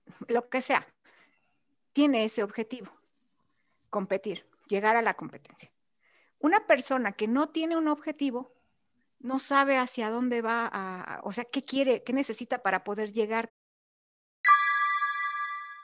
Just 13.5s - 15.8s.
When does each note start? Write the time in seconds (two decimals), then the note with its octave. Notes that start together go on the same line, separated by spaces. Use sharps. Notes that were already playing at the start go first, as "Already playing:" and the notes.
14.45 D6 G#6 B6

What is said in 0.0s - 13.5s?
lo que sea, tiene ese objetivo, competir, llegar a la competencia. Una persona que no tiene un objetivo, no sabe hacia dónde va, a, o sea, qué quiere, qué necesita para poder llegar,